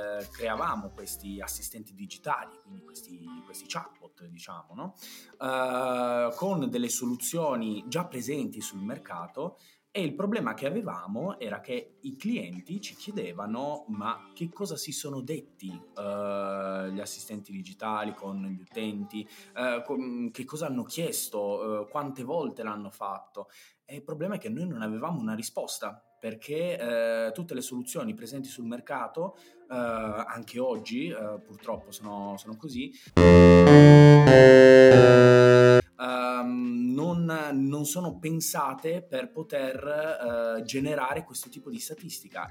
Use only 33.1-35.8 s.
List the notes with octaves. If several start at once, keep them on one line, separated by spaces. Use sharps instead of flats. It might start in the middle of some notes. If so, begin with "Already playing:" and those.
F2
D3
C3
B2